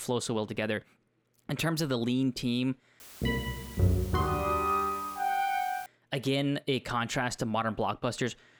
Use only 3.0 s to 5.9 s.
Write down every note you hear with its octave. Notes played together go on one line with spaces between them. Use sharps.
C2 A#2 B5
B1 F#2
D#2 G3 D4 F#4 C6 D#6
F#5 G5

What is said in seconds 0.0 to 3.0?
flow so well together. In terms of the lean team,